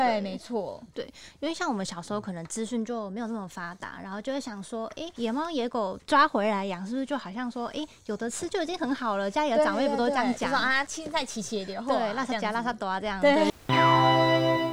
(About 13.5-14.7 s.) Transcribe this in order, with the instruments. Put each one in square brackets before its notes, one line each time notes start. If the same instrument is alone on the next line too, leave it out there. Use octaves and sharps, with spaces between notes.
[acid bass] C3 [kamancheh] E4 B5